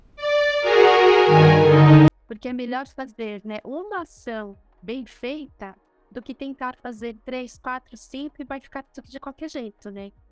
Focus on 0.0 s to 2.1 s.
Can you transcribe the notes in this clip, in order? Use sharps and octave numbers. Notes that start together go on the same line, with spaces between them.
D5
F#4 G#4 A#4
G2 D#3 A#4 G#5
D3 D#4